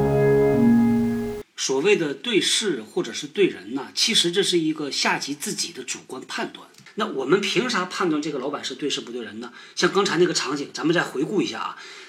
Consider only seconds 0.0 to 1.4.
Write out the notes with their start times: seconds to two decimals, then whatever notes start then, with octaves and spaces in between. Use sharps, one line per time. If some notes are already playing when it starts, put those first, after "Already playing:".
Already playing: C#2 C#3 G#4
0.52 A#2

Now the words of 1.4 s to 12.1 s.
所谓的对事或者是对人呢，其实这是一个下级自己的主观判断。那我们凭啥判断这个老板是对事不对人呢？像刚才那个场景，咱们再回顾一下啊，